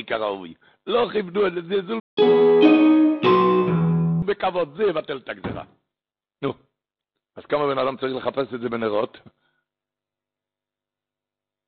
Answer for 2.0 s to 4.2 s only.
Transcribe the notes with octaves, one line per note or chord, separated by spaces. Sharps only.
B3 G#4
D#4 C#5 D#5
B1 F#4 B4 C6
E2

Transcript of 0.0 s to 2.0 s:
כראוי. לא כיבדו את זה, זלזול